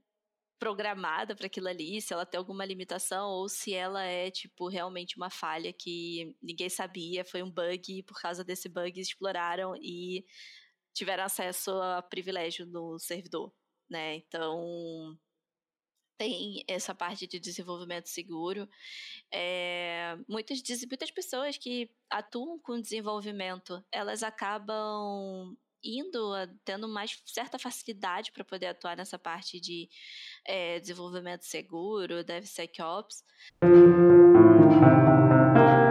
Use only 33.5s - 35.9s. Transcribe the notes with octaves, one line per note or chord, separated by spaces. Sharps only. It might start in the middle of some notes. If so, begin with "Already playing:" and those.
F3
F3
F3
A2
D#3
C3
C3
C3
A#3